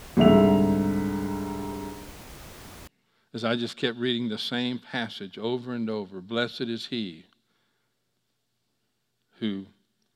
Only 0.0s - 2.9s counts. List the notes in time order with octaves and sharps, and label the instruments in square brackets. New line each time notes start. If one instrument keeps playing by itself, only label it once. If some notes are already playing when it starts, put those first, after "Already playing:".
[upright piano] C2 G#2 D3 E5 F7